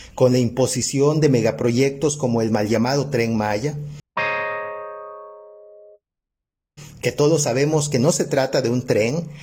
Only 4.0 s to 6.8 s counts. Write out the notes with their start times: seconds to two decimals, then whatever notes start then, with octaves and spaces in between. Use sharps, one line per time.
4.17 G#4 C5 C#5 D#5 A#5